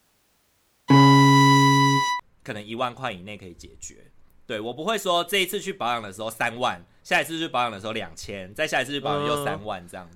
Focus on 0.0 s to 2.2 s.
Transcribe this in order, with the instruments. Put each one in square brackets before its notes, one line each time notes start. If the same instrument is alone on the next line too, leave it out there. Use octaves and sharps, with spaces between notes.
[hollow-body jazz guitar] C#3 [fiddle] B5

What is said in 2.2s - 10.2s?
可能一万块以内可以解决。对，我不会说这一次去保养的时候三万，下一次去保养的时候两千，再下一次去保养又三万这样子。